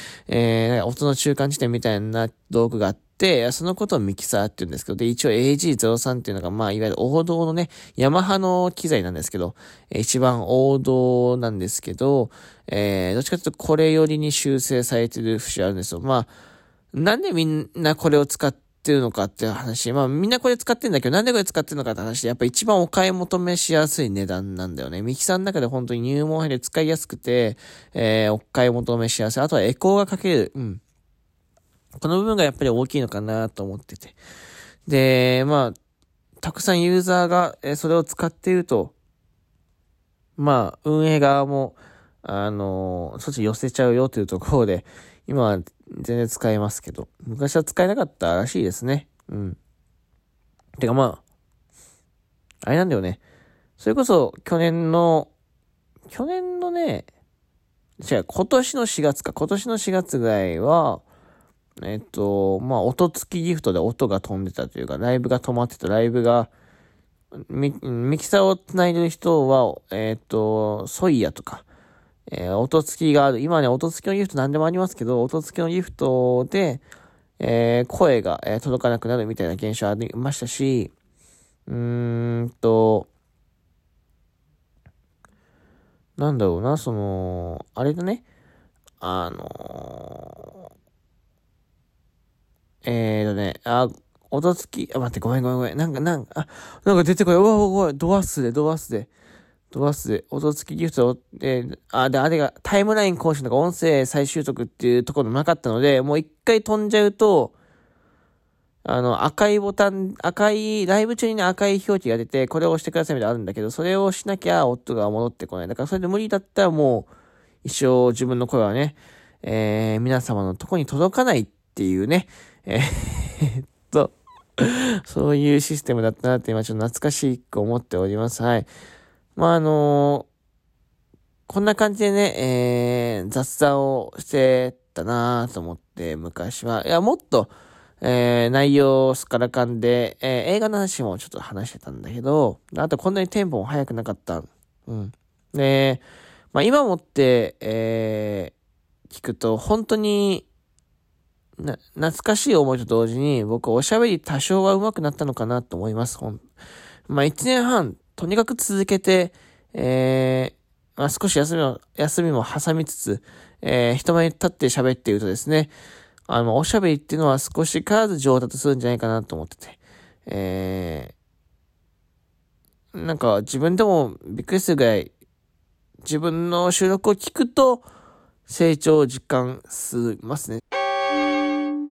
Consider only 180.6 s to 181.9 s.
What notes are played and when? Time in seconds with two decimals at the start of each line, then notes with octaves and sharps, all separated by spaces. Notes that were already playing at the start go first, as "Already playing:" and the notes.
180.72 G4 C#5
181.10 D4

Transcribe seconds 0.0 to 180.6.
えー、音の中間地点みたいな道具があって、そのことをミキサーって言うんですけど、で、一応 AG03 っていうのが、まあ、いわゆる王道のね、ヤマハの機材なんですけど、一番王道なんですけど、えー、どっちかというとこれよりに修正されてる節あるんですよ。まあ、なんでみんなこれを使ってるのかっていう話。まあみんなこれ使ってんだけど、なんでこれ使ってるのかって話で、やっぱ一番お買い求めしやすい値段なんだよね。ミキサーの中で本当に入門編で使いやすくて、えー、お買い求めしやすい。あとはエコーがかける。うん。この部分がやっぱり大きいのかなと思ってて。で、まあ、たくさんユーザーが、え、それを使っていると、まあ、運営側も、あの、そっち寄せちゃうよというところで、今は全然使えますけど、昔は使えなかったらしいですね。うん。てかまあ、あれなんだよね。それこそ去年の、去年のね、違う、今年の4月か、今年の4月ぐらいは、えっと、まあ、音付きギフトで音が飛んでたというか、ライブが止まってた、ライブが、ミキサーを繋いでる人は、えっと、ソイヤとか、えー、音付きがある。今ね、音付きのギフト何でもありますけど、音付きのギフトで、えー、声が、えー、届かなくなるみたいな現象ありましたし、うーんと、なんだろうな、その、あれだね、あの、えーとね、あ、音付き、あ、待って、ごめんごめんごめん。なんか、なんか、あ、なんか出てこい。うわ、うわ、うわドアスで、ドアスで。飛ばす、音付きギフトで、あ、で、あれが、タイムライン更新とか音声再習得っていうところなかったので、もう一回飛んじゃうと、あの、赤いボタン、赤い、ライブ中にね、赤い表記が出て、これを押してくださいみたいなのあるんだけど、それをしなきゃ音が戻ってこない。だからそれで無理だったらもう、一生自分の声はね、えー、皆様のとこに届かないっていうね、えー、っと、そういうシステムだったなって今ちょっと懐かしく思っております。はい。まあ、あのー、こんな感じでね、えー、雑談をしてたなと思って、昔は。いや、もっと、えー、内容をすからかんで、えー、映画の話もちょっと話してたんだけど、あとこんなにテンポも速くなかった。うん。で、まあ今もって、えー、聞くと、本当に、な、懐かしい思いと同時に、僕おしゃべり多少は上手くなったのかなと思います。ほんまあ一年半とにかく続けて、えー、まあ、少し休みも、休みも挟みつつ、えー、人前に立って喋っているとですね、あの、おしゃべりっていうのは少しからず上達するんじゃないかなと思ってて、えー、なんか自分でもびっくりするぐらい、自分の収録を聞くと、成長を実感しますね。